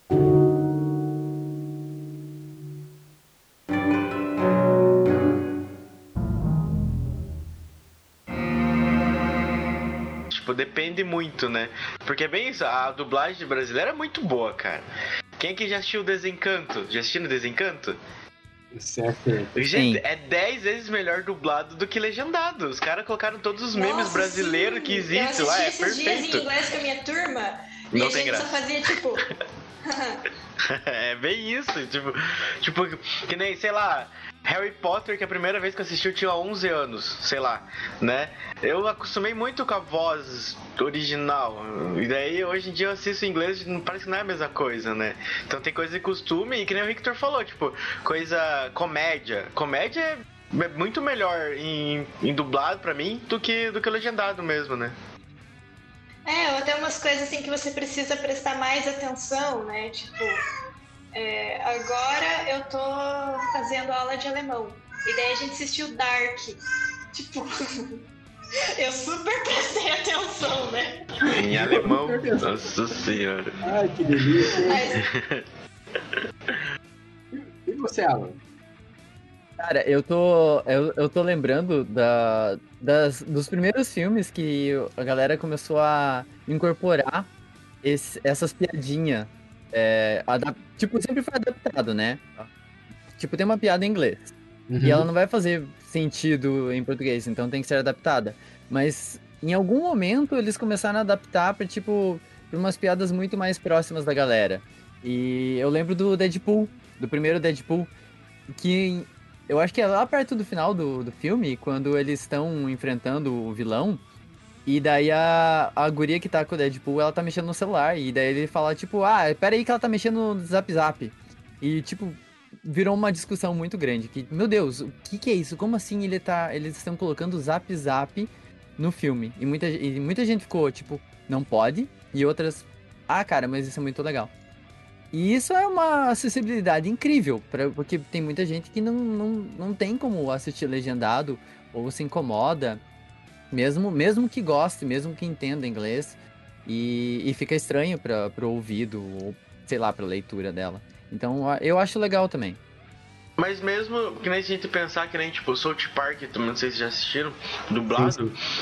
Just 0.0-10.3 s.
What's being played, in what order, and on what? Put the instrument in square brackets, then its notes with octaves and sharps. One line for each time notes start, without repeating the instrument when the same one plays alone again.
[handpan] D3 D#4 F#4 F#5
[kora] G2 G3 D5
B4 C5
E5
B2 F#3 G#3
G2 F#4 G#4
[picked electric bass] B1 A2 F3
G1
D#3 G#3
E1
D#2
[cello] D#2 F3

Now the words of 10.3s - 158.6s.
Tipo, depende muito, né? Porque é bem isso, a dublagem brasileira é muito boa, cara. Quem que já assistiu Desencanto? Já assistiu Desencanto? Certo. Gente, Sim. é 10 vezes melhor dublado do que legendado. Os caras colocaram todos os memes Nossa, brasileiros sim. que existem eu lá, é assisti esses dias em perfeito. inglês com a minha turma e Não a tem gente graça. só fazia tipo. é bem isso, tipo, tipo, que nem, sei lá, Harry Potter, que a primeira vez que assisti eu tinha 11 anos, sei lá, né? Eu acostumei muito com a voz original, e daí hoje em dia eu assisto em inglês não parece que não é a mesma coisa, né? Então tem coisa de costume, e que nem o Victor falou, tipo, coisa comédia. Comédia é é muito melhor em, em dublado pra mim do que, do que legendado mesmo, né? É, ou até umas coisas assim que você precisa prestar mais atenção, né? Tipo, é, agora eu tô fazendo aula de alemão. E daí a gente assistiu Dark. Tipo, eu super prestei atenção, né? Em alemão, nossa senhora. Ai, que delícia. Mas E você, Alan? Cara, eu tô, eu, eu tô lembrando da, das, dos primeiros filmes que a galera começou a incorporar esse- essas piadinhas. É, adap- tipo, sempre foi adaptado, né? Tipo, tem uma piada em inglês. E ela não vai fazer sentido em português, então tem que ser adaptada. Mas em algum momento eles começaram a adaptar pra, tipo, pra umas piadas muito mais próximas da galera. E eu lembro do Deadpool, do primeiro Deadpool, que eu acho que é lá perto do final do, do filme, quando eles estão enfrentando o vilão. E daí a, a guria que tá com o Deadpool, ela tá mexendo no celular. E daí ele fala, tipo, ah, pera aí que ela tá mexendo no Zap Zap. E, tipo, virou uma discussão muito grande. Que, meu Deus, o que, que é isso? Como assim ele tá, eles estão colocando o Zap Zap no filme? E muita, e muita gente ficou, tipo, não pode. E outras, ah, cara, mas isso é muito legal. E isso é uma acessibilidade incrível, pra, porque tem muita gente que não, não, não tem como assistir legendado ou se incomoda, mesmo, mesmo que goste, mesmo que entenda inglês, e, e fica estranho para o ouvido, ou sei lá, para leitura dela. Então eu acho legal também. Mas mesmo que nem se a gente pensar que nem tipo South Park, também não sei se já assistiram, dublado,